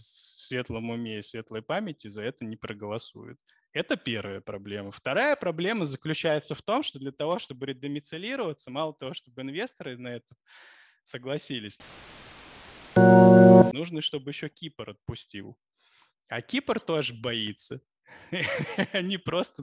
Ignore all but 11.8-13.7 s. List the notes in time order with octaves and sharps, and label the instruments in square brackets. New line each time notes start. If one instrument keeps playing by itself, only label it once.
[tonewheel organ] A#2 F#3